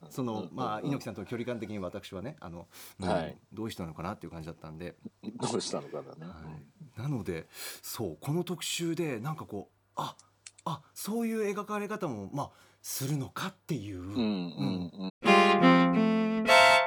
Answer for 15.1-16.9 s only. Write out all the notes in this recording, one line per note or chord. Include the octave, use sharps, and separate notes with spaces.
G3 G#3 F4 G4
F3 C4
A3
C5 E5 F5 A5 A#5 C#6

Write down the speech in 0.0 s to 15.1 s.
そのまあ猪木さんとの距離感的に私はねあの、うんはいどういう人なのかなっていう感じだったんで。どうしたのかなね。なのでそうこの特集でなんかこうああそういう描かれ方もまあするのかっていう、うんうん